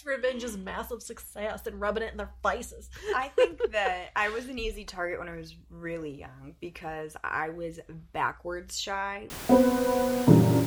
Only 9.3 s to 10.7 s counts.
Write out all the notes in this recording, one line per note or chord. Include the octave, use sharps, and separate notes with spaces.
B3 C4 B4 C5
F#2 A#2 D3 E3 F3 G3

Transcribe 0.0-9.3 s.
revenge is massive success and rubbing it in their faces. I think that I was an easy target when I was really young because I was backwards shy,